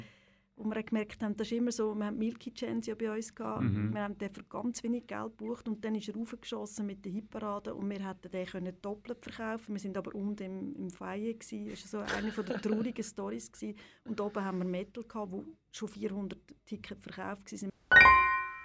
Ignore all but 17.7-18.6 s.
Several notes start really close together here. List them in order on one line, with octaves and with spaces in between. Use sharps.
F#6 A#6 D7 C6